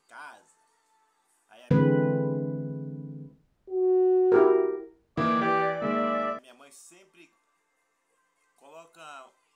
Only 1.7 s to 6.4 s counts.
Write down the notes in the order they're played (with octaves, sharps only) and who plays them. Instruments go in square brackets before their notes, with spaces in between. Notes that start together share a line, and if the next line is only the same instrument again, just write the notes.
[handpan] D3 E3 G#3 C4 B4
[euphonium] F#4
[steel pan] E4 G4 A#4
[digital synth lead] D#3 [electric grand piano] E3 A#3 E4 [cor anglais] D5
[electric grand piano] E3 [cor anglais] G4 [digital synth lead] D5
[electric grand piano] D#3 G#3 A#3 [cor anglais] E5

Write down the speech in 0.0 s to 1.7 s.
casa, aí a